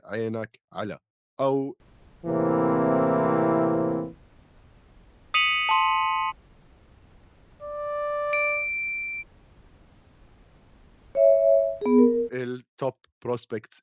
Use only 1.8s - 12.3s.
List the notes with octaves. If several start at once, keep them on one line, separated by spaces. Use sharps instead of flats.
A2 C3 E3 A#3 C4 E4
D#6 B6 C#7 D#7 F7 F#7
A5 C6
D5
D7
C#5 E5
B3 G#4
A#4